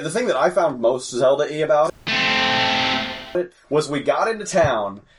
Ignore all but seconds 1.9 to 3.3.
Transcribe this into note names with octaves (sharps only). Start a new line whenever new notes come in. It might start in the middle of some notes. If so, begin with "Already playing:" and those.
A3 C4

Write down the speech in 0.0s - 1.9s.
the thing that I found most Zelda-y about